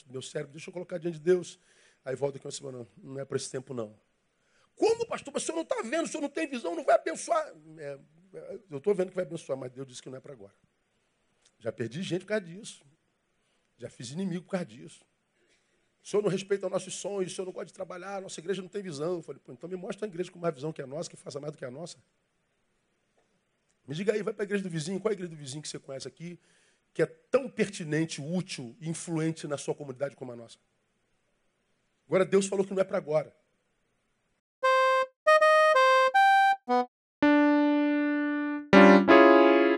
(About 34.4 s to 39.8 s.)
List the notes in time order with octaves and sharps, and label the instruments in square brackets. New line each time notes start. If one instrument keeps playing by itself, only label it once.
[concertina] C5
D#5
D#5
C5
G5
B3
[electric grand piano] D4
G3 C#4 D4 F4
C#4 E4 F4 G#4 C#5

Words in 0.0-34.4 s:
do meu cérebro, deixa eu colocar diante de Deus. Aí volta aqui uma semana, não é para esse tempo não. Como, pastor? Mas o senhor não está vendo, o senhor não tem visão, não vai abençoar. É, eu estou vendo que vai abençoar, mas Deus disse que não é para agora. Já perdi gente por causa disso. Já fiz inimigo por causa disso. O senhor não respeita nossos sonhos, o senhor não gosta de trabalhar, a nossa igreja não tem visão. Eu falei, pô, então me mostra uma igreja com mais visão que a nossa, que faça mais do que a nossa. Me diga aí, vai para a igreja do vizinho, qual é a igreja do vizinho que você conhece aqui, que é tão pertinente, útil e influente na sua comunidade como a nossa? Agora, Deus falou que não é para agora.